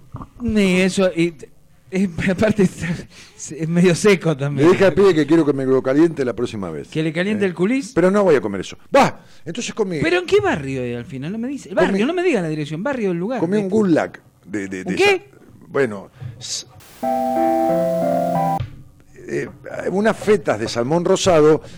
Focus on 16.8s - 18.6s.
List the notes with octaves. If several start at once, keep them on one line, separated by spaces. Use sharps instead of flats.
B3 E5 G5
E4 E5 G5
F3 C5 E5
C4 D5 F5
E3 G5 B5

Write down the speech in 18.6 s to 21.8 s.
eh, unas fetas de salmón rosado